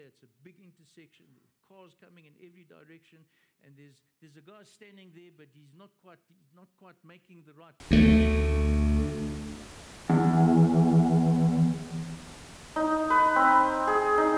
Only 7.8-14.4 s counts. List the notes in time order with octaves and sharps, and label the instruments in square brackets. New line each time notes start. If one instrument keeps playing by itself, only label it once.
[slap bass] D2 A3
[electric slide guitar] E2
[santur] D#4
B4
C4
G#4
D#4